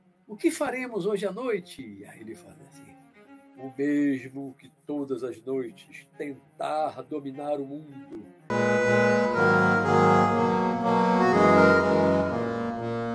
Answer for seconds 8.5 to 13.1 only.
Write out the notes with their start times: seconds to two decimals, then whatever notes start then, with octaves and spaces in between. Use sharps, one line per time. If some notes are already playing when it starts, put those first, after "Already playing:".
Already playing: A#2 G#3 B4
8.86 A#2 G#3
9.34 G#2 D#3 F#3 A#3 A#4
9.84 G#2 D#3 F#3 A#3 G#4
10.33 B2 F#3 A#3
10.83 B2 F#3 A#3
11.20 F#4
11.32 F#2 E3 G#3 G#4
11.56 A#4
11.81 F#2 E3 G#3
12.30 A#2 A#3
12.79 A#2 A#3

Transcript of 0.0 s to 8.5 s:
o que faremos hoje à noite? E aí ele fala assim, o mesmo que todas as noites, tentar dominar o mundo.